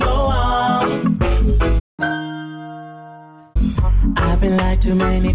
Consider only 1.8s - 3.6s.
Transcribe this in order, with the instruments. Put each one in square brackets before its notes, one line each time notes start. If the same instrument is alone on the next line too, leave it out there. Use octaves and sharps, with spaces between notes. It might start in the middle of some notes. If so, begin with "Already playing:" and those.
[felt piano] D#3 D#4 F5 G6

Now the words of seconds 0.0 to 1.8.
go on?